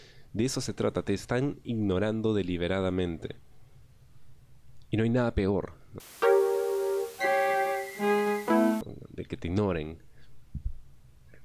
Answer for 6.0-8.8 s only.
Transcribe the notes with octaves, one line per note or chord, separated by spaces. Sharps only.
G4 A#4 C#5
G4 C#5 B6 C7
G#3 G#4
A3 B3 E4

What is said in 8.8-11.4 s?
de que te ignoren.